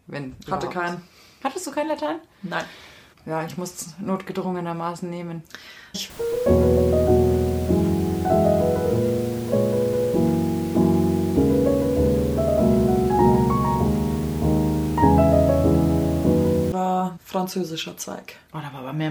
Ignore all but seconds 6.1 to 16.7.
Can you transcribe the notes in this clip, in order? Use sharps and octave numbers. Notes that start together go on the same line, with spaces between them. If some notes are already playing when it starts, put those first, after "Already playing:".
A#4
B4
E2 B2 F#3 A#3 C#5
B4
C#5
D#5
E2 B2 F#3 A#3 F#5
F#2 E3 G#3
F#5
F#2 E3 G#3 E5
D#5
B4
B4
A#4
A#2 G#3 B4
B4
A#2 G#3 C#5
B4
B4
F#2 E3 A#3 B4
F#2 E3 A#3
D#2 C#3 G#3 A#4
B4
C#5
B4
D#2 C#3 G#3 B4
E5
D#5
C#2 B2 F#3 A#3 E5
F#5
G#5
C#2 B2 F#3 A#3 A#5
A#5
C#6
A#5
D#2 D#3 G#3
D#2 D#3 G#3
A#5
E2 C#3 E3 G#3 G#5
E5
D#5
C#5
E2 C#3 E3 G#3
F#2 D#3 A#3 B4
B4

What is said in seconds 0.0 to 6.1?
Wenn Hatte überhaupt. keinen. Hattest du kein Latein? Nein. Ja, ich musste notgedrungenermaßen nehmen. Ich